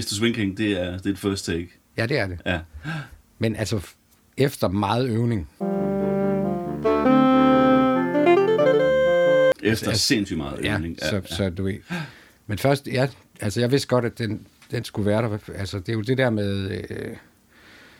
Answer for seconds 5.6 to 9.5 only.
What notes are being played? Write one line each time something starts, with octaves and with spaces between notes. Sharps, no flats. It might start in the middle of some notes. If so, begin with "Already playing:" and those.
Already playing: F3 G3
D2
D2
D2
F3
D2
D2 A3
D2 C4
D2
C3
C3
F3
C3 D4
F4
F3 G4
A4
D3 D5
C5
A4
D2 C5
F3
D3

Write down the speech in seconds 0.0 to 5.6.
Swing King, det er, det er et first take? Ja, det er det. Ja. Men altså, efter meget øvning.